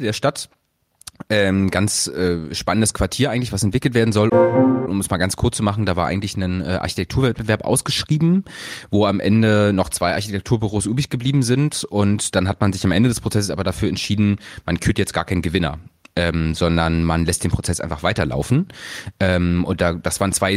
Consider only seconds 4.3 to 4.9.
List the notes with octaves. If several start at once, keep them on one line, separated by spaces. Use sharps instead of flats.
A#2 A#3 C5
C3 C4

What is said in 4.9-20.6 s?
Um es mal ganz kurz zu machen, da war eigentlich ein äh, Architekturwettbewerb ausgeschrieben, wo am Ende noch zwei Architekturbüros übrig geblieben sind. Und dann hat man sich am Ende des Prozesses aber dafür entschieden, man kürt jetzt gar keinen Gewinner ähm, sondern man lässt den Prozess einfach weiterlaufen. Ähm, und da, das waren zwei